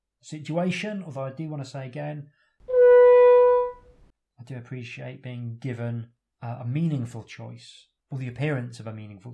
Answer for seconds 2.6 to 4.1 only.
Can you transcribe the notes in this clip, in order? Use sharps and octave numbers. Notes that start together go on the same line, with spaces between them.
B4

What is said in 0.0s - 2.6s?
situation. Although I do want to say again,